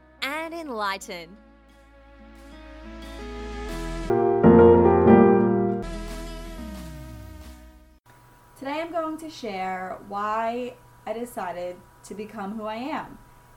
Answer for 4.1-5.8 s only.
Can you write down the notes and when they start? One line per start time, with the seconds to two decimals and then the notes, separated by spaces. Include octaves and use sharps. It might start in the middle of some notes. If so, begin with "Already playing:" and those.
Already playing: A#2 A#3 G4
4.43 F2 F3 A#3 A#4
4.59 A#4
4.75 A#4
4.85 G4
5.06 A#2 G3 A#3 G4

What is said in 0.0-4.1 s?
and enlighten.